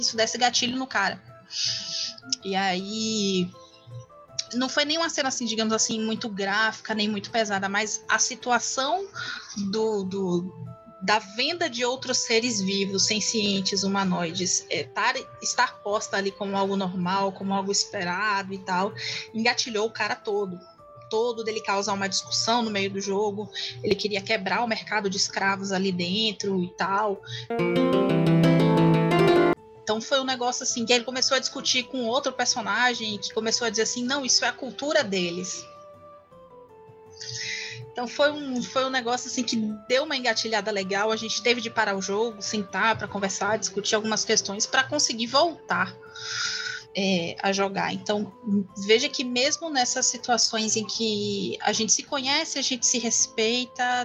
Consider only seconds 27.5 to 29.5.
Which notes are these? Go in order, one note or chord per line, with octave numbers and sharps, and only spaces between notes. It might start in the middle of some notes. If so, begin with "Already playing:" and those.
Already playing: A#3 A#4
F3
C4
G3
E3
E3
C4 E4
A3
E3
E3
A3 F4
G4
E3 F4
D4